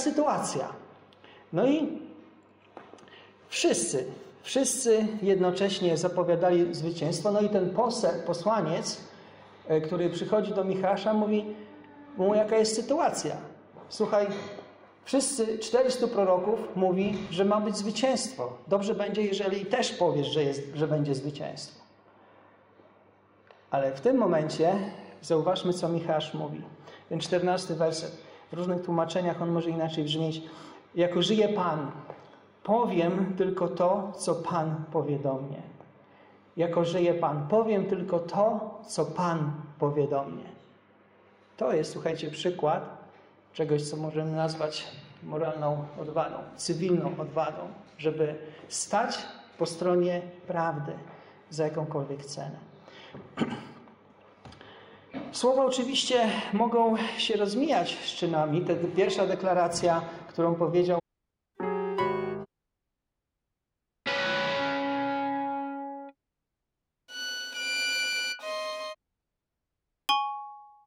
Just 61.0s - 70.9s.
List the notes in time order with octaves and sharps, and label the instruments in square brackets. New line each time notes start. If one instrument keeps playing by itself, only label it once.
[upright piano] F#3 G#4 [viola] G4
[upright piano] G#1 C#5 [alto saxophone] F#4 [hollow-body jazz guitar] B5
[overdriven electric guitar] C#4 B4
[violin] F#6
F#6 D7
D#5 C6
[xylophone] G#5 C#6 G7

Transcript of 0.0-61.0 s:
sytuacja. No i wszyscy, wszyscy jednocześnie zapowiadali zwycięstwo. No i ten posłaniec, e, który przychodzi do Michała, mówi mu, jaka jest sytuacja. Słuchaj, Wszyscy 400 proroków mówi, że ma być zwycięstwo. Dobrze będzie, jeżeli też powiesz, że, jest, że będzie zwycięstwo. Ale w tym momencie zauważmy, co Michał mówi. Ten 14 werset. W różnych tłumaczeniach on może inaczej brzmieć. Jako żyje Pan, powiem tylko to, co Pan powie do mnie. Jako żyje Pan, powiem tylko to, co Pan powie do mnie. To jest, słuchajcie, przykład czegoś, co możemy nazwać moralną odwagą, cywilną odwagą, żeby stać po stronie prawdy za jakąkolwiek cenę. Słowa oczywiście mogą się rozmijać z czynami. Ta pierwsza deklaracja, którą powiedział,